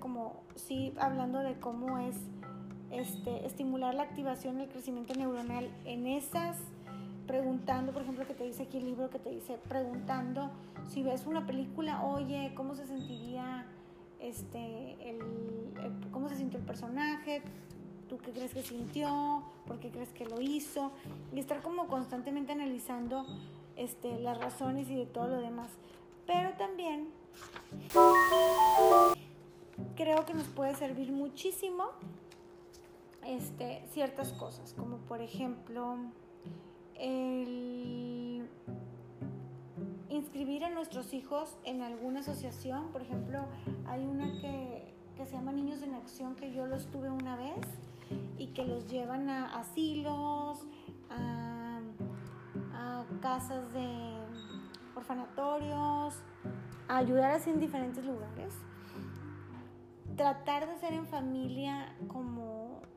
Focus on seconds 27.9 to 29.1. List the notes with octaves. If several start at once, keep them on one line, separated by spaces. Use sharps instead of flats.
F4 G#4 D5 F#5 B5 E6
C#6 A#6
F#4 E5 C6 G7
A5
F#4 A4 E5 G5
F4 D5 F5 D6